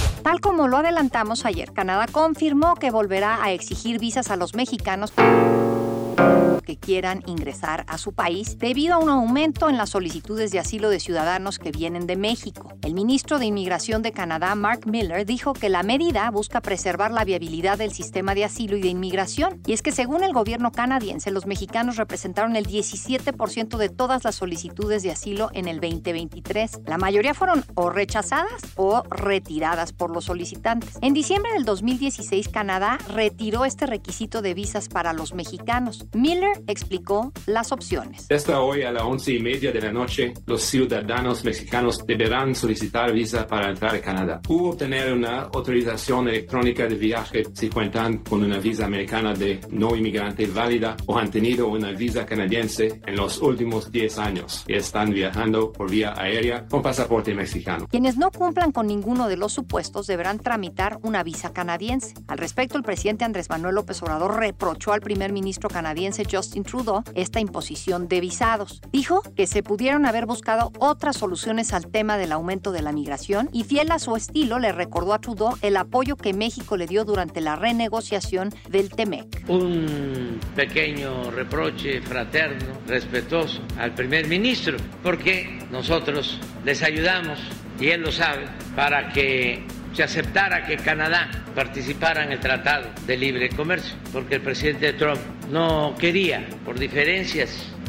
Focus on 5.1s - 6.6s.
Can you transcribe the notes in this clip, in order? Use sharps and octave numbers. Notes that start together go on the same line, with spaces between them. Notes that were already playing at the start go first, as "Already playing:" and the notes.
A#2 C#3 F#3 A#3 G4 A4
C#2 F#2 F3 G4